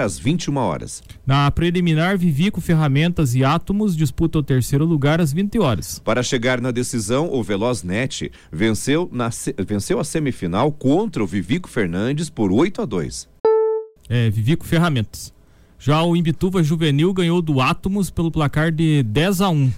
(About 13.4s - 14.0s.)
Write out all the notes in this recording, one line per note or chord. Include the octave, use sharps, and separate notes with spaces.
A4